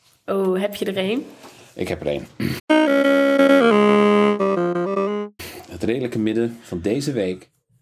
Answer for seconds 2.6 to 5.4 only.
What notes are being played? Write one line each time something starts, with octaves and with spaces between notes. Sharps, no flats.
D#4
C#4
C#4
C#4
C#4
A#3
G#3
G3
F3
F3
G3
G3
G#3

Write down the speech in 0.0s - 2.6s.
Oh, heb je er een? Ik heb er één.